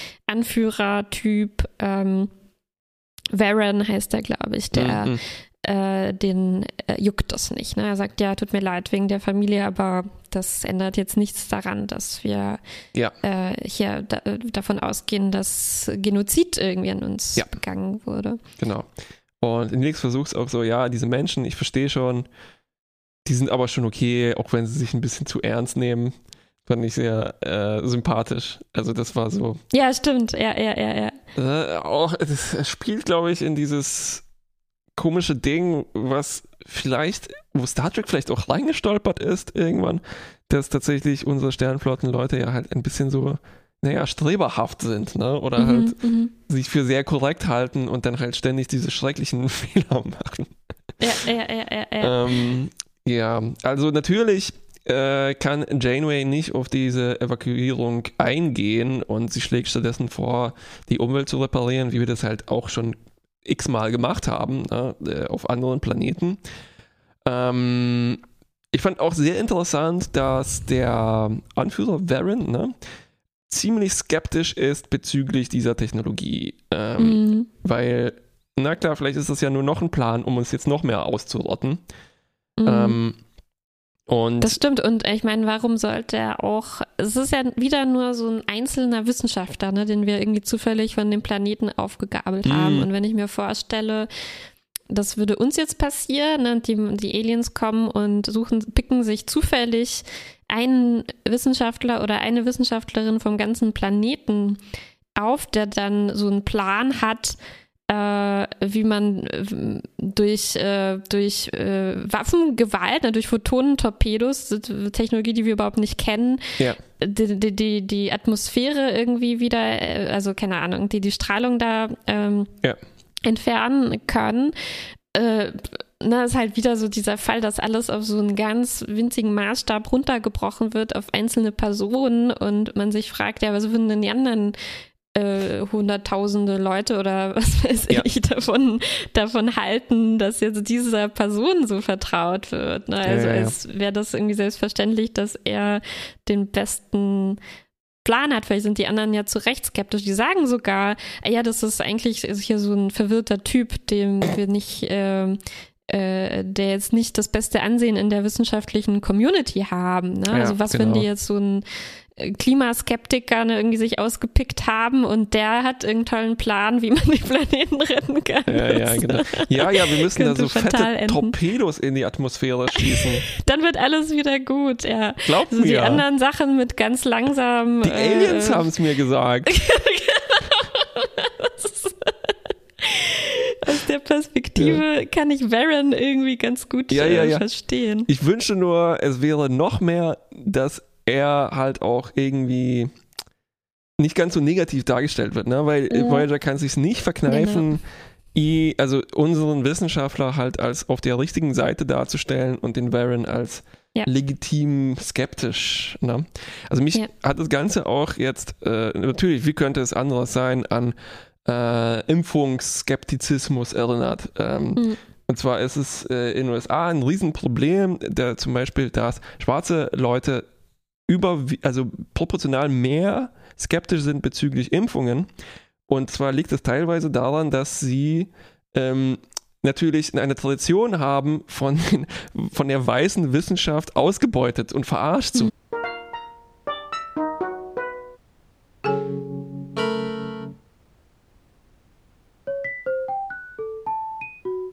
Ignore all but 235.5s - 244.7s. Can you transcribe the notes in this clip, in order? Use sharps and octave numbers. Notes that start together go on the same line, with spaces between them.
A#4
F5
A#5
D5
E6
D#4
F#4
B4
C#3 F#3 C#4 G#4 A4 G#5
A3 A#4 B5
C#5
B6
C5
G5
F#6
A4
A5
D#7
F#4